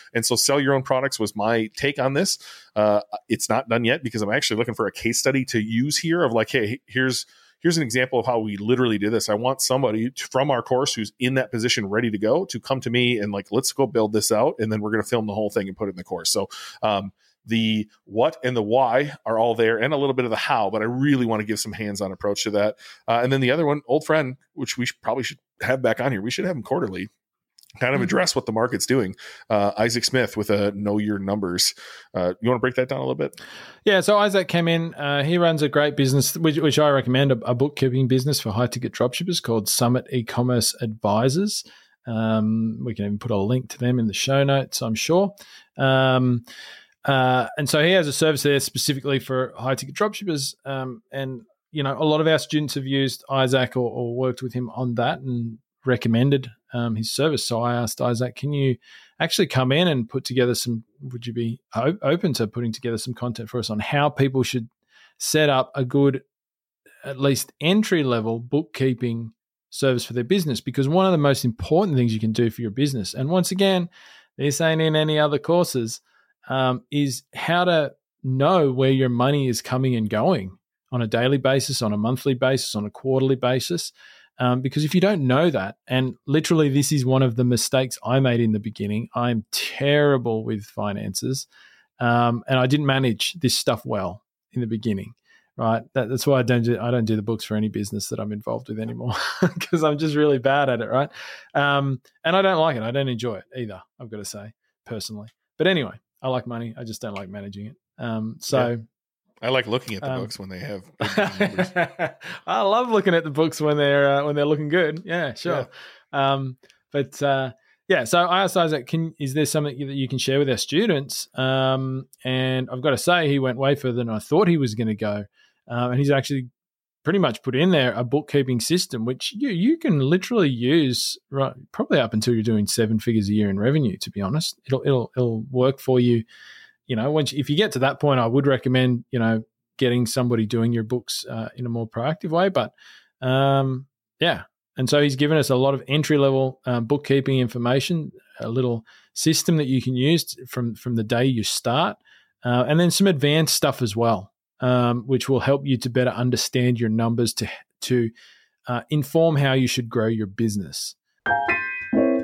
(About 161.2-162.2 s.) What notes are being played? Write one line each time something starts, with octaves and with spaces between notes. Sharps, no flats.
F5 G#5 A#5 G6
C6 A6 B6 C7 D#7
C4 E4 A#4 C#5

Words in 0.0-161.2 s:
And so sell your own products was my take on this. Uh, it's not done yet because i'm actually looking for a case study to use here of like hey here's here's an example of how we literally do this. I want somebody from our course who's in that position ready to go to come to me and like, let's go build this out. And then we're going to film the whole thing and put it in the course. So, um, the what and the why are all there and a little bit of the how, but I really want to give some hands on approach to that. Uh, and then the other one, old friend, which we should, probably should have back on here. We should have him quarterly kind of mm-hmm. address what the market's doing. Uh, Isaac Smith with a know your numbers. Uh, you want to break that down a little bit? Yeah. So Isaac came in. Uh, he runs a great business, which, which I recommend, a, a, bookkeeping business for high ticket dropshippers called Summit E-commerce Advisors. Um, we can even put a link to them in the show notes, I'm sure. Um, uh, and so he has a service there specifically for high ticket dropshippers. Um, and you know, a lot of our students have used Isaac or, or worked with him on that, and recommended um, his service. So I asked Isaac, can you actually come in and put together some? Would you be open to putting together some content for us on how people should set up a good, at least entry level bookkeeping service for their business? Because one of the most important things you can do for your business, and once again, this ain't in any other courses, um, is how to know where your money is coming and going on a daily basis, on a monthly basis, on a quarterly basis. Um, because if you don't know that, and literally this is one of the mistakes I made in the beginning, I'm terrible with finances, um, and I didn't manage this stuff well in the beginning. Right, that, that's why I don't do I don't do the books for any business that I'm involved with anymore because I'm just really bad at it. Right, um, and I don't like it. I don't enjoy it either. I've got to say personally. But anyway, I like money. I just don't like managing it. Um, so. I like looking at the um, books when they have. I love looking at the books when they're uh, when they're looking good. Yeah, sure. Yeah. Um, but uh, yeah, so I asked Isaac, "Can is there something that you can share with our students?" Um, and I've got to say, he went way further than I thought he was going to go, um, and he's actually pretty much put in there a bookkeeping system which you you can literally use right probably up until you're doing seven figures a year in revenue. To be honest, it'll it'll it'll work for you you know, once if you get to that point, I would recommend you know getting somebody doing your books uh, in a more proactive way. But um, yeah, and so he's given us a lot of entry level um, bookkeeping information, a little system that you can use from from the day you start, uh, and then some advanced stuff as well, um, which will help you to better understand your numbers to to uh, inform how you should grow your business.